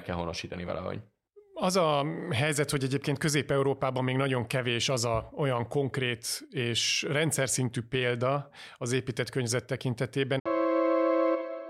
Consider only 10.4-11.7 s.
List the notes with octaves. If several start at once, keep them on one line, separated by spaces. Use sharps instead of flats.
E4 C5 C#5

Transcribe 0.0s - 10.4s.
kell honosítani valahogy. Az a helyzet, hogy egyébként Közép-Európában még nagyon kevés az a olyan konkrét és rendszer szintű példa az épített környezet tekintetében,